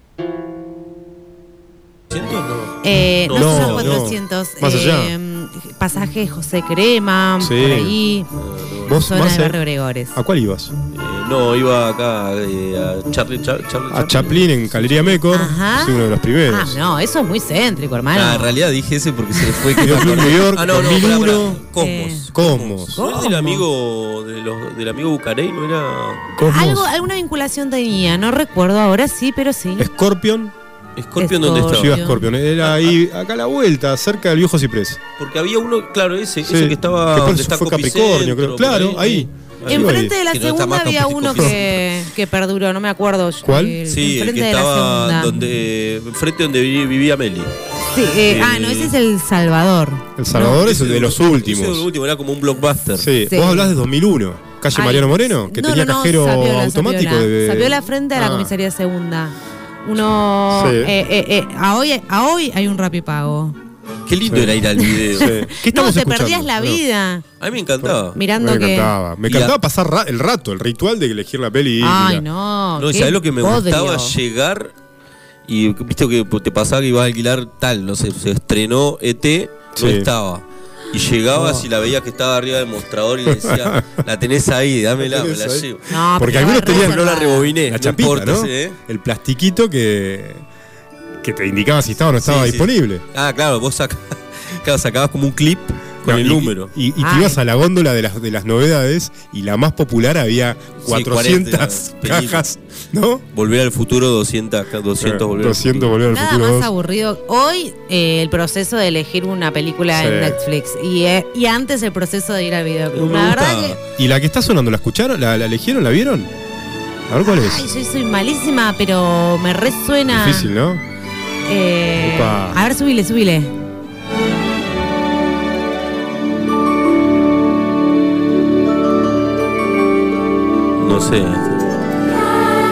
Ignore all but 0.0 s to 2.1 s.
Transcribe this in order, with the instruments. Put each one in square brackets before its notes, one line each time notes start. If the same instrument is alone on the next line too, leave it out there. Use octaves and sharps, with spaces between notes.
[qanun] E3 F3 F#4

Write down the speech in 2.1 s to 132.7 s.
400? No. Eh, no, No, son no. los 400. Más allá. eh, pasaje José Crema, Sí. por ahí. ¿Vos, Zona del barrio Gregores. ¿A cuál ibas? No, iba acá eh, a Charlie, Char- Charlie A Chaplin en Galería Mecor, Ajá. sí, uno de los primeros. Ah, no, eso es muy céntrico, hermano. Ah, en realidad dije ese porque se fue que. New York, Ah, no, no, 2001. pará, pará. Cosmos. Eh. Cosmos. ¿No es del amigo, de los, del amigo Bucarey? ¿No era...? Cosmos. Algo, alguna vinculación tenía, no recuerdo ahora sí, pero sí. Scorpion. Scorpion dónde Scorpion. estaba? Yo iba a Scorpion. Era ahí, acá a la vuelta, cerca del viejo Ciprés. Porque había uno, claro, ese, Sí. ese que estaba. Después donde está fue Capricornio, creo. Claro, ahí. Ahí. Enfrente de la no segunda había uno que, que perduró, no me acuerdo. ¿Cuál? El- Sí, el enfrente que de la estaba segunda. donde, enfrente donde vi- vivía Meli. Sí, eh, ah, no, ese es El Salvador. El Salvador es Ese el de los ese últimos. el último, era como un blockbuster. Sí. Sí. Vos hablás de 2001. Calle Ay, Mariano Moreno, que no, tenía no, no, cajero Saviola, automático. Saviola. de- Saviola frente a la Ah. comisaría segunda. Uno. Sí. eh, eh, eh, a, hoy, a hoy hay un rapipago. Qué lindo Sí. era ir al video. Sí. ¿Qué No, te escuchando? perdías la No. vida A mí me encantaba. mirando Me que. encantaba. Me la- encantaba pasar ra- el rato, el ritual de elegir la peli. y Ay, la- no. No, y sabés lo que me bodrio. gustaba llegar y viste que te pasaba que ibas a alquilar tal, no sé, se estrenó ET, no estaba. Y llegabas y la veías que estaba arriba del mostrador y le decía, la tenés ahí, dámela, La me la ahí. llevo. No, Porque algunos tenían- No la rebobiné, La no chapita, importa, ¿no? sí, ¿eh? El plastiquito que, que te indicaba si estaba o no estaba Sí, sí. disponible. Ah, claro, vos claro, sacabas como un clip con No, el y- número. Y, y te Ay. ibas a la góndola de las, de las novedades y la más popular había 400 40 películas. cajas, ¿no? Volver al futuro 200, acá, 200 volver al 200 futuro. volver al Nada futuro más 2. aburrido. Hoy eh, el proceso de elegir una película Sí. en Netflix y, eh, y antes el proceso de ir al videoclub. No La verdad que ¿Y la que está sonando, la escucharon? ¿La, la elegieron? ¿La vieron? A ver cuál es. ay, yo soy malísima, pero me resuena. Difícil, ¿no? Eh, a ver, subile, subile. No sé.